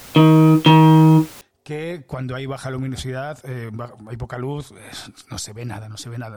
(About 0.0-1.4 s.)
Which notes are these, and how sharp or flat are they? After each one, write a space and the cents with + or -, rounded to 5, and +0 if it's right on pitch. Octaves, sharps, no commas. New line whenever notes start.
D#3 +25
D#3 +30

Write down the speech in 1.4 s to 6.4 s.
que cuando hay baja luminosidad, hay poca luz, no se ve nada, no se ve nada.